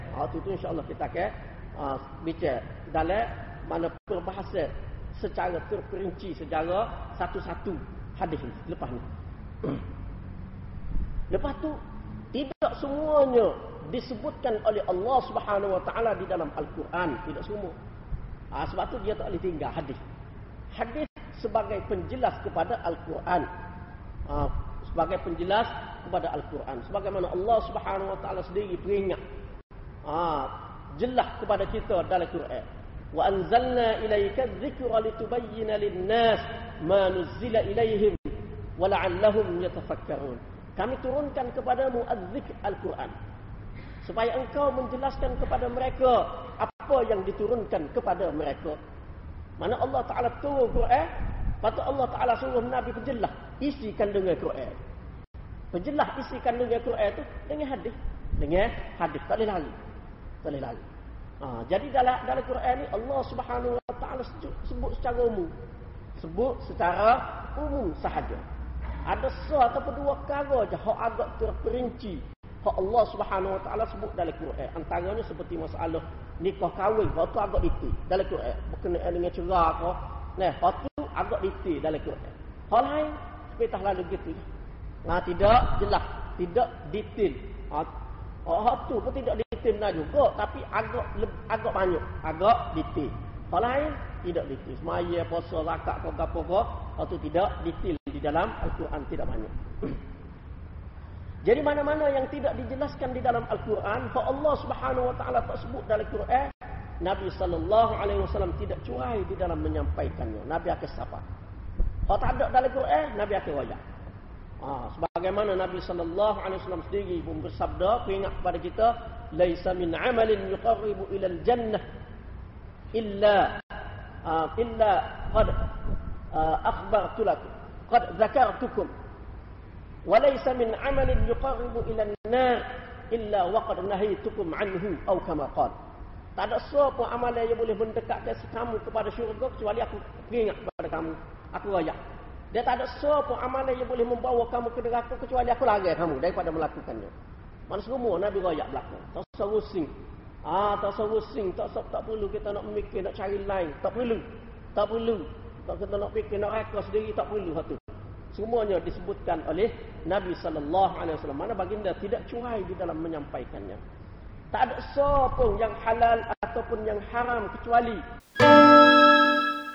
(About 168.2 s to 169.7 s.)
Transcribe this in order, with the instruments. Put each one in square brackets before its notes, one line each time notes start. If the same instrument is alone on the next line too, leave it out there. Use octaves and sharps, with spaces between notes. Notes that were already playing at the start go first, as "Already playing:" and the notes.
[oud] B3 D4 [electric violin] E6 G#6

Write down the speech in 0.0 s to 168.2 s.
Ah, itu, itu insya-Allah kita akan uh, bicara dalam mana perbahasa secara terperinci secara satu-satu hadis ini lepas ni. lepas tu tidak semuanya disebutkan oleh Allah Subhanahu Wa Taala di dalam Al-Quran tidak semua. Ha, sebab tu dia tak boleh tinggal hadis. Hadis sebagai penjelas kepada Al-Quran. Ha, sebagai penjelas kepada Al-Quran. Sebagaimana Allah Subhanahu Wa Taala sendiri peringat. Ha, jelas kepada kita dalam Quran. Wa anzalna ilaika dzikra litubayyana lin-nas ma nuzila ilaihim wa la'allahum yatafakkarun. Kami turunkan kepadamu az-zikr Al-Quran supaya engkau menjelaskan kepada mereka apa yang diturunkan kepada mereka. Mana Allah Taala turun Quran, patut Allah Taala suruh Nabi penjelas isi kandungan Quran. Penjelas isi kandungan Quran itu dengan hadis. Dengan hadis tak boleh lari boleh lari. Ha, jadi dalam dalam Quran ni Allah Subhanahu Wa Taala sebut secara umum. Sebut secara umum sahaja. Ada satu atau dua perkara je hak agak terperinci hak Allah Subhanahu Wa Taala sebut dalam Quran. Antaranya seperti masalah nikah kahwin, hak tu agak detail dalam Quran. Berkenaan dengan cerai ke. Nah, hak tu agak detail dalam Quran. Hal lain seperti lalu gitu. Nah, tidak jelas, tidak detail. Ha, oh, tu pun tidak detail dah juga tapi agak agak banyak. Agak detail. Hal lain tidak detail. Semaya puasa zakat apa ke itu tidak detail di dalam al-Quran tidak banyak. Jadi mana-mana yang tidak dijelaskan di dalam al-Quran fa Allah Subhanahu wa taala tak sebut dalam Quran Nabi sallallahu alaihi wasallam tidak cuai di dalam menyampaikannya. Nabi akan sapa. Kalau tak ada dalam Quran Nabi akan wayak Ha, sebagaimana Nabi sallallahu alaihi wasallam sendiri pun bersabda, ingat kepada kita, yuqarribu ila al-jannah illa uh, illa qad uh, akhbartu lakum qad zakartukum wa laisa min amalin yuqarribu ila an-nar illa waqad nahaytukum anhu aw kama qala tak ada sesuatu amalan yang boleh mendekatkan kamu kepada syurga kecuali aku ingat kepada kamu. Aku royak dia tak ada sesuatu amalan yang boleh membawa kamu ke neraka kecuali aku larang kamu daripada melakukannya. Mana semua Nabi royak belakang. Tak usah rusing. Ah, tak usah rusing. Tak, tak perlu kita nak mikir, nak cari lain. Tak perlu. Tak perlu. Tak kita nak fikir, nak reka sendiri. Tak perlu. Hatu. semuanya disebutkan oleh Nabi sallallahu alaihi wasallam mana baginda tidak cuai di dalam menyampaikannya tak ada siapa yang halal ataupun yang haram kecuali